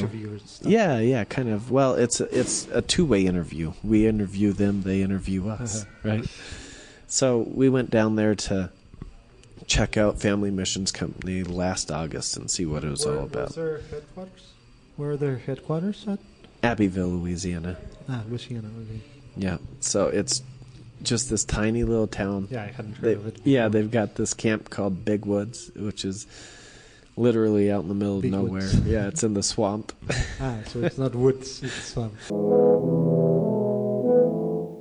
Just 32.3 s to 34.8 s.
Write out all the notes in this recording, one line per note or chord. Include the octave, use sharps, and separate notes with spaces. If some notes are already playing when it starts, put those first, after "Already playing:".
Already playing: G#2 E3 G#3
B3
E2 C3 E3
B2 G#3 A3
F2 E3 A3 B3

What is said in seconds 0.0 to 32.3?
interview or stuff? Yeah, yeah, kind of. Well, it's it's a two-way interview. We interview them, they interview us, right? So we went down there to check out Family Missions Company last August and see what it was Where, all where's about. their headquarters? Where are their headquarters at? Abbeville, Louisiana. Ah, Louisiana. Okay. Yeah. So it's just this tiny little town. Yeah, I hadn't heard They, of it. yeah, they've got this camp called Big Woods, which is literally out in the middle of nowhere. Woods. Yeah, it's in the swamp. Ah, so it's not woods, it's swamp.